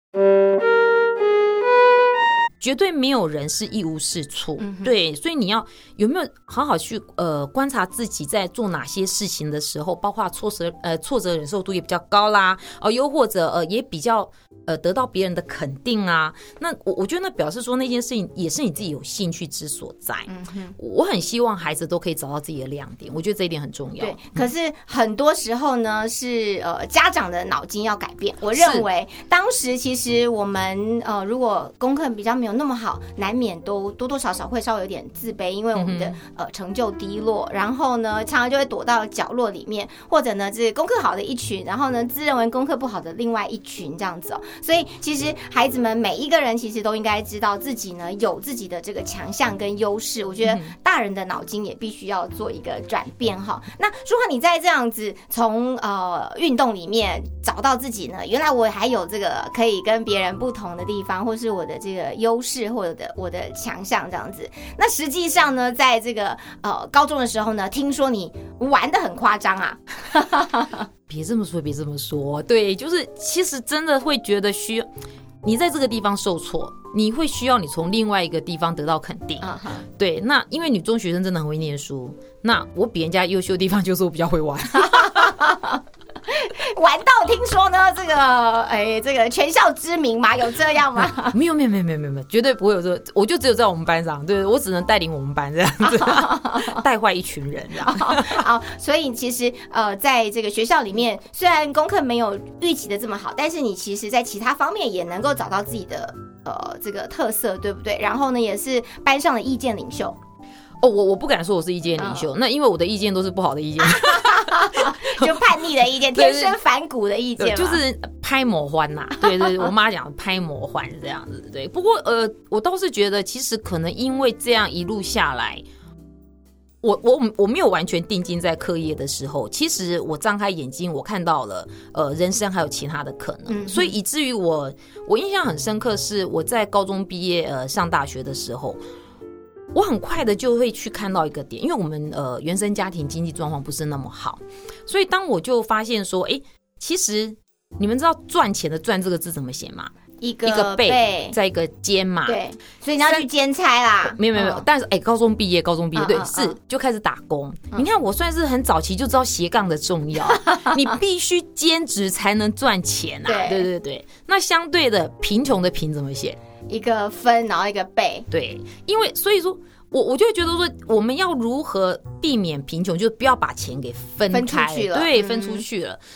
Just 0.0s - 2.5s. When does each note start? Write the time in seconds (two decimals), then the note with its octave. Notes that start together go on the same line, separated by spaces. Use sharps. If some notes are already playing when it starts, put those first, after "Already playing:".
0.16 G3
0.61 A#4
1.18 G#4
1.64 B4
2.15 A#5